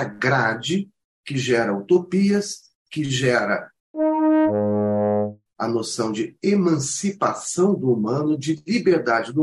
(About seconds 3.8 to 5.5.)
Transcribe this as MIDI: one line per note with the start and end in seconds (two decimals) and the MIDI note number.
3.97 4.48 63
4.48 5.24 44